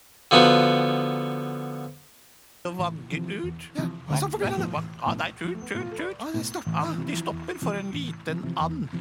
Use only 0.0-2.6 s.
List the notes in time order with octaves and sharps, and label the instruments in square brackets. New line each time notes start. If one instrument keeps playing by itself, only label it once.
[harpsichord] D3 F3 B3 D#4 F#4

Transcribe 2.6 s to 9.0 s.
å vagge ut. Ja, så får vi Ja, nei, tut, tut, tut. Ja, det stopper. And, de stopper for en liten and.